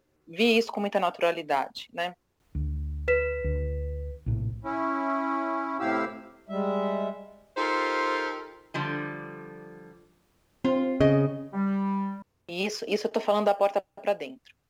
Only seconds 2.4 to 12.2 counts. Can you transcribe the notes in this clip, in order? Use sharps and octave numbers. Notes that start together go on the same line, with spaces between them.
D2
B4 B6 E7
D2
A#1 A2 C3
C#4 E4
A2 C3 E4 G4 F5 E6
G3 G#3 E5
D#4 F4 G4 A4 A#4 C5
D3 F3 G3
C4 F4
C#3 D#5
G3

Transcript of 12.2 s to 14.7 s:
E isso, isso eu estou falando da porta para dentro.